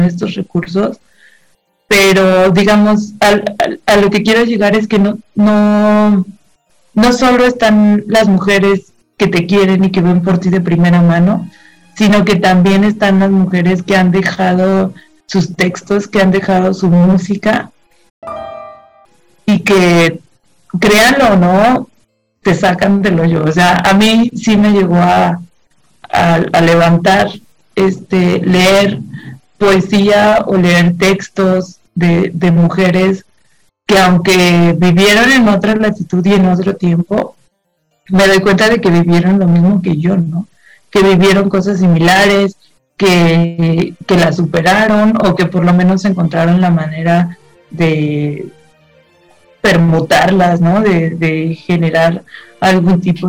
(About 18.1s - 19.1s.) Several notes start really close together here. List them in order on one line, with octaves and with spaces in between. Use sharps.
E5 D6 D#5 G5